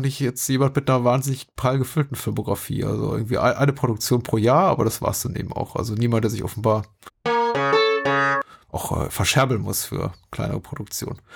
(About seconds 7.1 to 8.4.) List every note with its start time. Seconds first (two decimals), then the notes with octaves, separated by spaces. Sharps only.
7.26 A#3
7.55 C#3
7.73 A4
8.05 C#3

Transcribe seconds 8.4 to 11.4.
auch äh, verscherbeln muss für kleinere Produktionen.